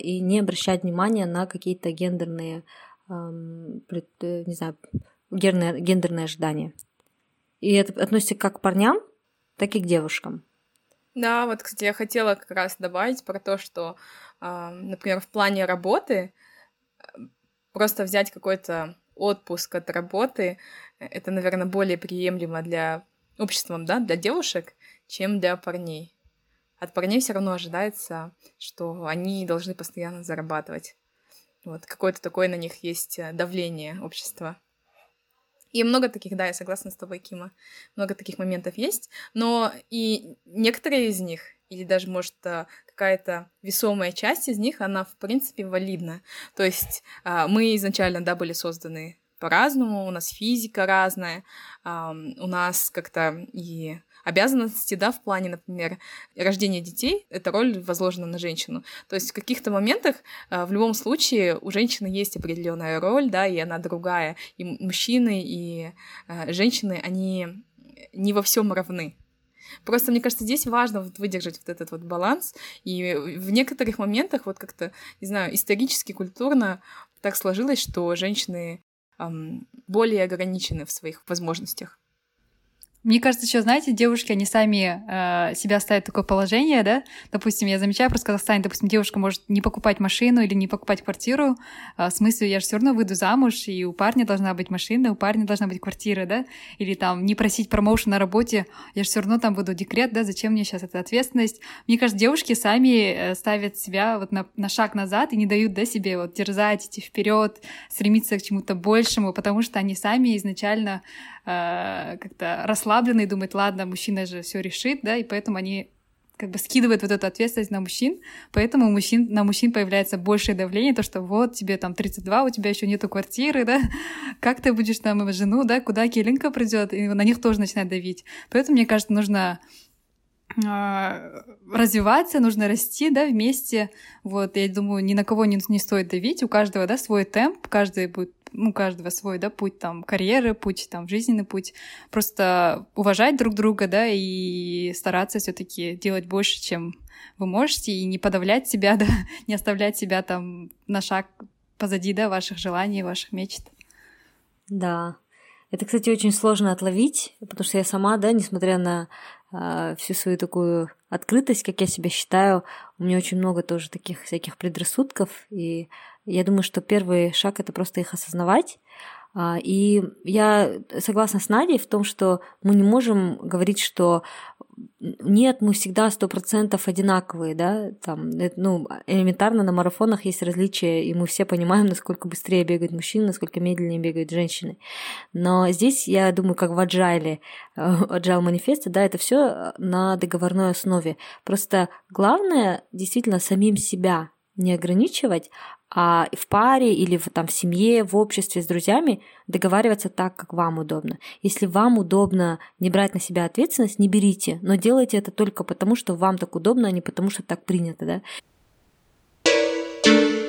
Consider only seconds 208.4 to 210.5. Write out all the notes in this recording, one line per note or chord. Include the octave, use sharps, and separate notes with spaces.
E4 A#4 B4 C#5 D5
A3 D4 A4 A#4 D5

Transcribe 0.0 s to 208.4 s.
и не обращать внимания на какие-то гендерные, эм, не знаю, гендерные, гендерные ожидания. И это относится как к парням, так и к девушкам. Да, вот, кстати, я хотела как раз добавить про то, что, э, например, в плане работы просто взять какой-то отпуск от работы, это, наверное, более приемлемо для общества, да, для девушек, чем для парней от парней все равно ожидается, что они должны постоянно зарабатывать. Вот какое-то такое на них есть э, давление общества. И много таких, да, я согласна с тобой, Кима. Много таких моментов есть, но и некоторые из них, или даже, может, э, какая-то весомая часть из них, она, в принципе, валидна. То есть а, мы изначально, да, были созданы по-разному, у нас физика разная, у нас как-то и обязанности, да, в плане, например, рождения детей, эта роль возложена на женщину. То есть в каких-то моментах а, в любом случае у женщины есть определенная роль, да, и она другая. И мужчины, и а, женщины, они не во всем равны. Просто, мне кажется, здесь важно вот выдержать вот этот вот баланс, и в некоторых моментах вот как-то, не знаю, исторически, культурно так сложилось, что женщины эм, более ограничены в своих возможностях. Мне кажется, еще, знаете, девушки, они сами э, себя ставят в такое положение, да? Допустим, я замечаю, просто в Казахстане, допустим, девушка может не покупать машину или не покупать квартиру. Э, в смысле, я же все равно выйду замуж, и у парня должна быть машина, у парня должна быть квартира, да? Или там не просить промоушен на работе, я же все равно там буду декрет, да? Зачем мне сейчас эта ответственность? Мне кажется, девушки сами э, ставят себя вот на, на шаг назад и не дают, да, себе вот дерзать, идти вперед, стремиться к чему-то большему, потому что они сами изначально э, как-то расслаблены и думают, ладно, мужчина же все решит, да, и поэтому они как бы скидывают вот эту ответственность на мужчин, поэтому у мужчин, на мужчин появляется большее давление, то, что вот тебе там 32, у тебя еще нету квартиры, да, как ты будешь там жену, да, куда Келинка придет, и на них тоже начинает давить. Поэтому, мне кажется, нужно а, развиваться, нужно расти, да, вместе. Вот, я думаю, ни на кого не, не стоит давить, у каждого, да, свой темп, каждый будет ну, у каждого свой, да, путь там карьеры, путь там жизненный путь. Просто уважать друг друга, да, и стараться все таки делать больше, чем вы можете, и не подавлять себя, да, не оставлять себя там на шаг позади, да, ваших желаний, ваших мечт. Да. Это, кстати, очень сложно отловить, потому что я сама, да, несмотря на э, всю свою такую открытость, как я себя считаю, у меня очень много тоже таких всяких предрассудков, и я думаю, что первый шаг это просто их осознавать, А, и я согласна с Надей в том, что мы не можем говорить, что нет, мы всегда сто процентов одинаковые, да, там, ну, элементарно на марафонах есть различия, и мы все понимаем, насколько быстрее бегают мужчины, насколько медленнее бегают женщины. Но здесь, я думаю, как в Agile, э, Agile манифесте, да, это все на договорной основе. Просто главное действительно самим себя не ограничивать, а в паре или в, там, в семье, в обществе с друзьями договариваться так, как вам удобно. Если вам удобно не брать на себя ответственность, не берите, но делайте это только потому, что вам так удобно, а не потому, что так принято. Да?